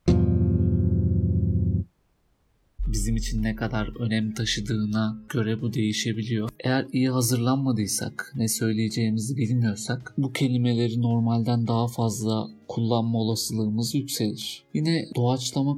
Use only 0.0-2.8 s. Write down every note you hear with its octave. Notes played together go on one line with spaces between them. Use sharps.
E2 G2 B2 F3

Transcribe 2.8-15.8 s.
bizim için ne kadar önem taşıdığına göre bu değişebiliyor. Eğer iyi hazırlanmadıysak, ne söyleyeceğimizi bilmiyorsak bu kelimeleri normalden daha fazla kullanma olasılığımız yükselir. Yine doğaçlama